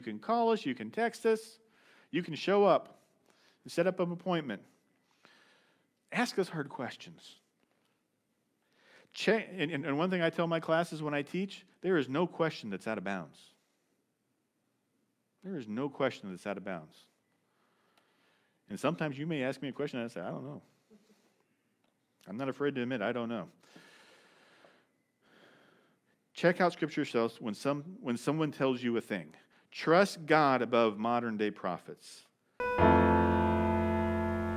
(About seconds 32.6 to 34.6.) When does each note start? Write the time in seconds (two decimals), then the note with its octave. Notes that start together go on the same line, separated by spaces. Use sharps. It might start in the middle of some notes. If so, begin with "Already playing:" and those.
Already playing: B4
32.78 F2 E3 A3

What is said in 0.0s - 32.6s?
can call us, you can text us, you can show up and set up an appointment. Ask us hard questions. And, and one thing I tell my classes when I teach there is no question that's out of bounds. There is no question that's out of bounds. And sometimes you may ask me a question and I say, I don't know. I'm not afraid to admit I don't know. Check out scripture yourselves when, some, when someone tells you a thing. Trust God above modern day prophets.